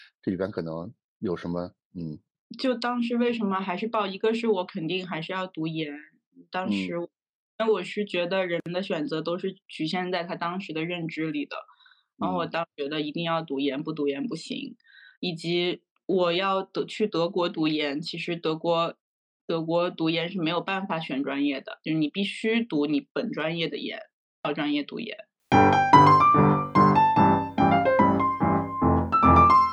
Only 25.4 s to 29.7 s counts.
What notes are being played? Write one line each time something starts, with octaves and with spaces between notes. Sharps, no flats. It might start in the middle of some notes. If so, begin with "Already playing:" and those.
G1 G2 D3 G5
G5
G1 G2 D3 B5
C6
D6
G1 G2 D3
G1 G2 D3 C6
A5
A1 G2 E3 A5
A1 G2 E3 G5
F5
C5
A1 G2 E3 B5
C6
A1 G2 E3
F1 F2 E3
E6
F1 F2 E3 D6
D6
C6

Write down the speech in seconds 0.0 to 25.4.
这里边可能有什么嗯。就当时为什么还是报？一个是我肯定还是要读研，当时，那我是觉得人的选择都是局限在他当时的认知里的，然后我当觉得一定要读研，不读研不行，以及我要德去德国读研，其实德国德国读研是没有办法选专业的，就是你必须读你本专业的研，到专业读研，